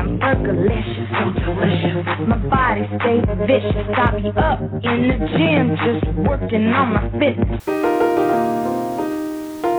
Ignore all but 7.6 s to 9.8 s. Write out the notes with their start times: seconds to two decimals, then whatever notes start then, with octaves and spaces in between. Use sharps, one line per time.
7.67 D#4 G4
7.83 F4 A#4
8.00 F4 A#4
8.17 D#4 G4
8.29 F4
8.33 A#3 D#4
8.65 C4 F4
8.98 D#4 G4
9.64 F4 A#4